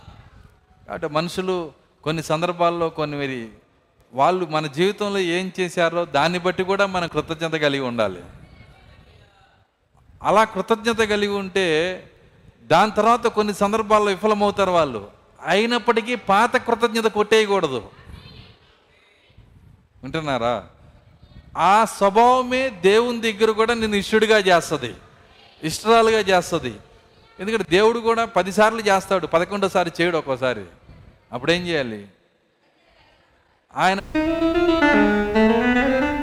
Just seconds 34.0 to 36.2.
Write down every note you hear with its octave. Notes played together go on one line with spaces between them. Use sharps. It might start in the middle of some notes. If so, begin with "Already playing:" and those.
D#4
E4
E4
F4
E4
D4
G#3
A3
A#3
B3
B3
C#4
C4
D4